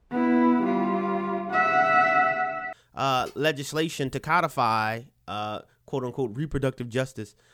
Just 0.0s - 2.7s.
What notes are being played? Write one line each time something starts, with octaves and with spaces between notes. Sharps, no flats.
B3 E4
G3 F4
E5 F#5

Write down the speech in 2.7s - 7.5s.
uh, legislation to codify, uh, quote unquote, reproductive justice.